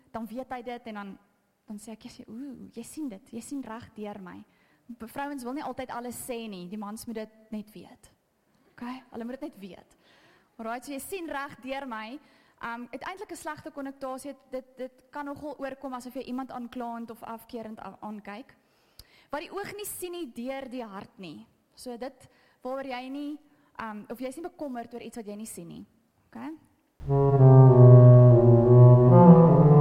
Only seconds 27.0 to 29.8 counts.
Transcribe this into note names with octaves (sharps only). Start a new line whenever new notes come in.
C#3
C#3
C3
B2
A#2
B2
B2
F3
E3
C#3
D3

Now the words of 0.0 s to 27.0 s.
dan weet hy dit en dan dan sê ek jy ooh, jy sien dit, jy sien reg deur my. Vrouens wil nie altyd alles sê nie, die mans moet dit net weet. OK, hulle moet dit net weet. Alraai, so jy sien reg deur my. Um uiteindelik 'n slegte konnektasie, dit dit kan nogal oorkom asof jy iemand aanklaend of afkeerend aankyk. Wat die oog nie sien nie deur die hart nie. So dit waaroor jy nie um of jy's nie bekommerd oor iets wat jy nie sien nie. OK?